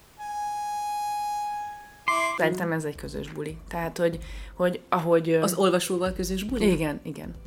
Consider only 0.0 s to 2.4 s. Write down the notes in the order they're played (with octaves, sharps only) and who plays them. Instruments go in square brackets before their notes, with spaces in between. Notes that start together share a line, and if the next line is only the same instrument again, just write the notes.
[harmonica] G#5
[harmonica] E4 D6 [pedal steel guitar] C6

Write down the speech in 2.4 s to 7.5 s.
szerintem ez egy közös buli. Tehát, hogy, hogy ahogy... Az olvasóval közös buli? Igen, igen.